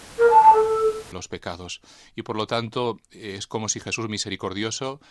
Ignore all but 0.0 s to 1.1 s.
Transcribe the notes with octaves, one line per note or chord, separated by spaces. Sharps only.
A#4
A5
A5
A4